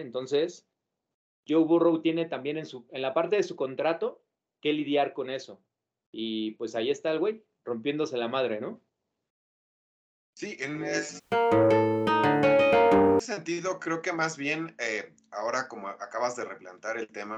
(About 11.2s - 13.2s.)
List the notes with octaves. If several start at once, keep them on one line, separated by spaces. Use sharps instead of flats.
A#3
A2
A4
D#4
D3
C#4
D#5
A#3
G2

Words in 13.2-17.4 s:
sentido creo que más bien, eh, ahora como acabas de replantar el tema,